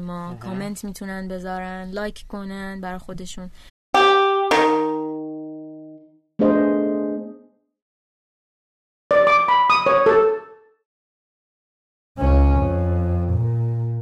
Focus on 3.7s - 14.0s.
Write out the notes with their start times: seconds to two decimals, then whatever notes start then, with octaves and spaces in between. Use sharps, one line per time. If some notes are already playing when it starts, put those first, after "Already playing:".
3.94 G4
4.51 D#3
6.39 A3 B3 D4 G#4 C5 D#5
9.11 D5
9.27 D6
9.48 B5
9.70 D#6
9.86 C#5
10.06 A4
12.18 C#2 C#4
12.55 F2
13.32 A#2